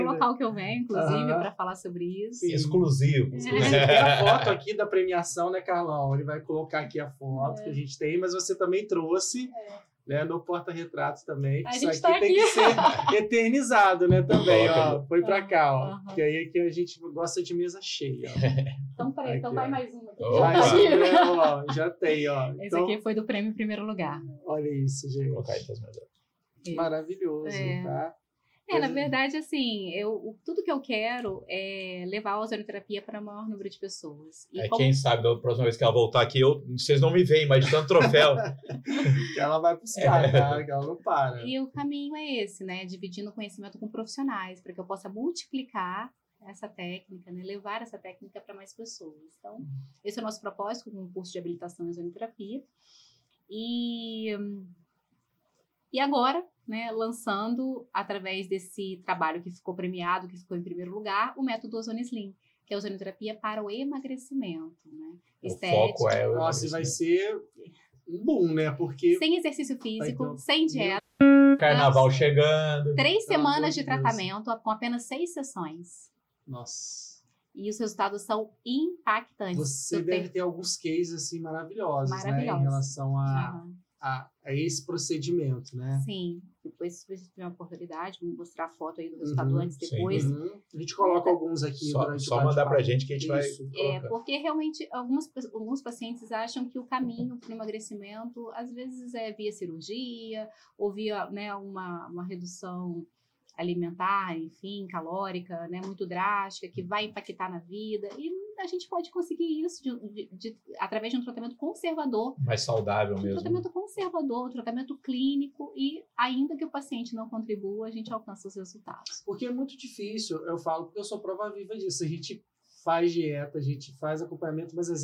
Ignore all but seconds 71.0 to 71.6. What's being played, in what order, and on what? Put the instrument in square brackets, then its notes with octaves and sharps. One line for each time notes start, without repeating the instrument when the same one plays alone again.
[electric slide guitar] C#4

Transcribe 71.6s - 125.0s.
Carnaval chegando. Três amor semanas de tratamento com apenas seis sessões. Nossa. E os resultados são impactantes. Você deve ter alguns cases assim maravilhosos, né, Maravilhosos. em relação a, Aham, a, a esse procedimento, né? Sim. Depois, se você tiver uma oportunidade, vou mostrar a foto aí do resultado Uhum, antes e sim. depois. Uhum. A gente coloca alguns aqui Só, só mandar bate-papo. pra gente que a gente vai. Isso. É, colocar. porque realmente algumas, alguns pacientes acham que o caminho para o emagrecimento, às vezes, é via cirurgia, ou via né, uma, uma redução alimentar, enfim, calórica, né, muito drástica, que vai impactar na vida. E a gente pode conseguir isso de- de- de- através de um tratamento conservador, Mais saudável um mesmo. tratamento conservador, um tratamento clínico, e ainda que o paciente não contribua, a gente alcança os resultados. Porque é muito difícil, eu falo porque eu sou prova viva disso. A gente faz dieta, a gente faz acompanhamento, mas às